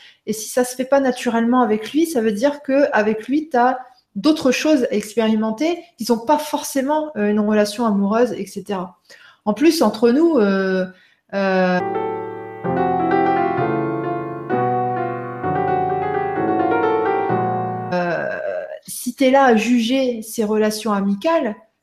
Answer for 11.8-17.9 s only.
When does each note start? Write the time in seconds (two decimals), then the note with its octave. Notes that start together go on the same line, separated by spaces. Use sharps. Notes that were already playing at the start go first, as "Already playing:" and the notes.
Already playing: A2 F#3 A3 G4
11.95 A4
12.64 F2 C3 F3 G4
12.77 F#4
12.99 E4
13.11 G4
13.26 G4
13.36 F4
13.42 F#4
13.57 C#3 E3 A3 F4
14.04 F4
14.50 B2 G3 B3 F#4
14.96 F4
15.43 F#2 D3 F3 F#4
15.55 G4
15.68 F#4
15.90 G4
16.02 G#4
16.14 G4
16.36 G#2 E3 A3 C#4 F#4
16.48 F#4
16.59 F4
16.71 A#4
16.83 A4
17.05 G4
17.29 A#2 F3 G#3 F#4